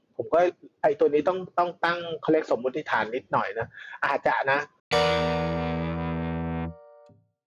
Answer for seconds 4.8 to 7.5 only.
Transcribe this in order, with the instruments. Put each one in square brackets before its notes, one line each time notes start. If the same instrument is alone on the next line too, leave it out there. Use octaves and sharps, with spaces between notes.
[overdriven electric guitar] E2 B4 [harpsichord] A#4 D5 F#5